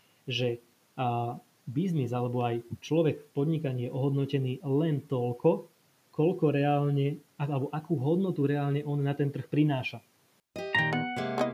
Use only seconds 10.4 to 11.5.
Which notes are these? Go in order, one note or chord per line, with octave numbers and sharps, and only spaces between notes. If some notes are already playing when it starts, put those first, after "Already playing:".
G4 D#5
A#2 D#3 G5 A#5
B3 F#5
C3 G#3 A#3
B3 E4 D#5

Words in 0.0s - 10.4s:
že a biznis alebo aj človek v podnikaní je ohodnotený len toľko, koľko reálne, alebo akú hodnotu reálne on na ten trh prináša.